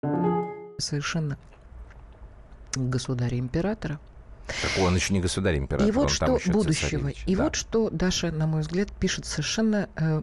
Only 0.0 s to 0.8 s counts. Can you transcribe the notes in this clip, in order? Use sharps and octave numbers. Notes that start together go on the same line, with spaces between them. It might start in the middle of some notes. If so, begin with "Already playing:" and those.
D3
F3
G#4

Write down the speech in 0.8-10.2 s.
совершенно государя-императора. Так он еще не государь-император. И вот что будущего. цесаревич. И Да. вот что Даша, на мой взгляд, пишет совершенно э,